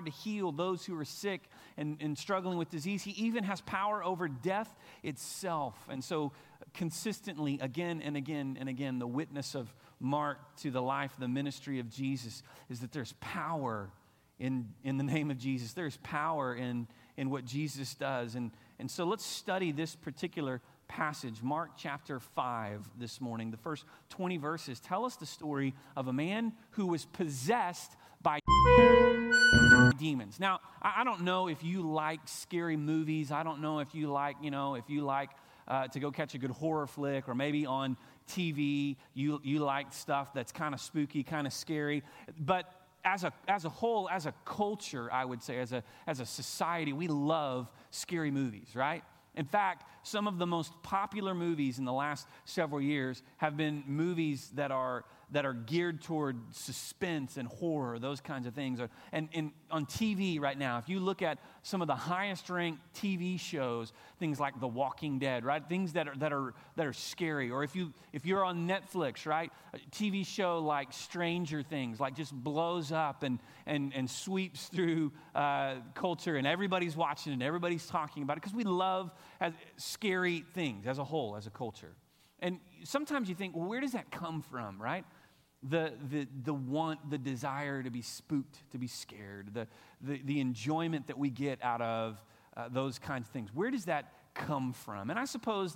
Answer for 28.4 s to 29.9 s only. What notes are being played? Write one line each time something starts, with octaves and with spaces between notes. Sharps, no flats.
C2 C6
B4
A#3
F#6
D2 A#2
B2